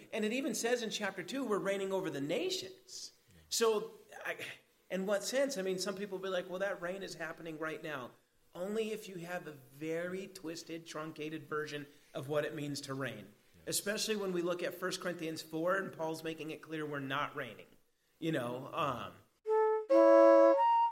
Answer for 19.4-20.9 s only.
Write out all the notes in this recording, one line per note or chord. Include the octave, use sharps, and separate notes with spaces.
A4
E4 C#5
A#5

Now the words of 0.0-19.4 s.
And it even says in chapter 2, we're reigning over the nations. So, I, in what sense? I mean, some people will be like, well, that reign is happening right now. Only if you have a very twisted, truncated version of what it means to reign. Especially when we look at 1 Corinthians 4 and Paul's making it clear we're not reigning, you know, um,